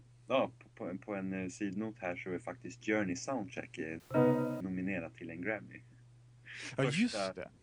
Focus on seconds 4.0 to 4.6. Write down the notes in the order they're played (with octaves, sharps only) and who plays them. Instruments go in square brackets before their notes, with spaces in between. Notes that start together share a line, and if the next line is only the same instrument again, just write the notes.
[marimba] C3
[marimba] C#3 [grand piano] B3 D#4